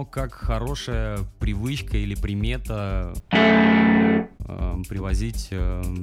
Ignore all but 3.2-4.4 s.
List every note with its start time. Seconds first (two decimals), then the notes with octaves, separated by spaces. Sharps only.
3.33 F#2 A3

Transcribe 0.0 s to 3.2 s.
как хорошая привычка или примета